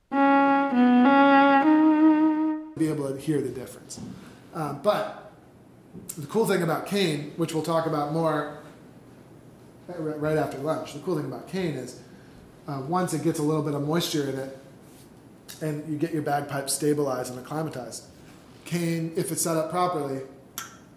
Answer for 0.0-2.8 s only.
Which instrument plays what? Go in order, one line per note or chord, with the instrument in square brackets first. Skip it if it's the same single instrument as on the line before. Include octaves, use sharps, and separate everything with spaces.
[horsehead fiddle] C#4
B3
C#4
D#4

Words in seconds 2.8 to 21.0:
be able to hear the difference. Um, but the cool thing about cane, which we'll talk about more uh, right after lunch, the cool thing about cane is uh, once it gets a little bit of moisture in it, and you get your bagpipe stabilized and acclimatized, cane, if it's set up properly,